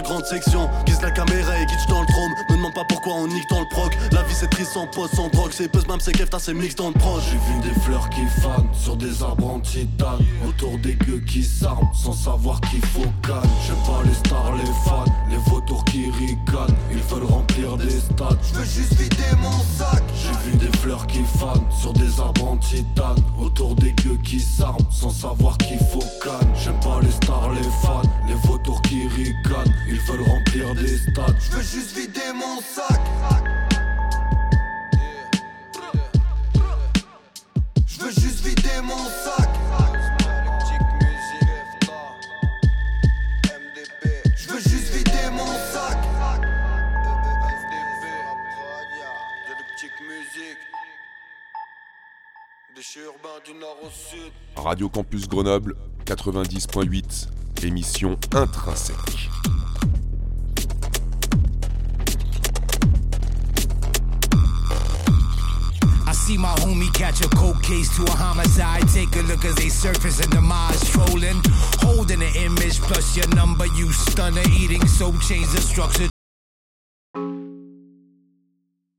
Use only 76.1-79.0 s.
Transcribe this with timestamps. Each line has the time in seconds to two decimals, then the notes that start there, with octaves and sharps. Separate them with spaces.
77.15 F3 C#4 G#4 C#6